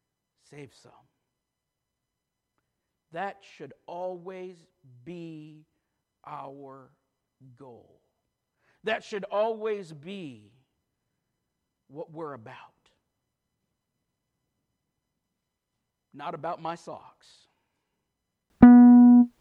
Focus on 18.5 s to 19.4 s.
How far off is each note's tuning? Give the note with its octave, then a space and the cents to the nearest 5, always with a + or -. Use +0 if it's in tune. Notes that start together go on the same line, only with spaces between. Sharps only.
B3 -25